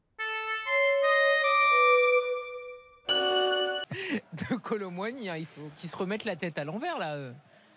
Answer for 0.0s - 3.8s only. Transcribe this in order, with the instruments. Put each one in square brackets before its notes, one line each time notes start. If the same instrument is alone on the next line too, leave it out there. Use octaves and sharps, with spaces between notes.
[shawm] A4
[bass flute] C#5 [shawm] C6
[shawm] D#5
D6
[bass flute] B4
[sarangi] F#4 [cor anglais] D5 [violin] F#6 [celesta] F#7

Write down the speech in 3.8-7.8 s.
de Colomboigny. hein. Il faut qu'il se remette la tête à l'envers, là.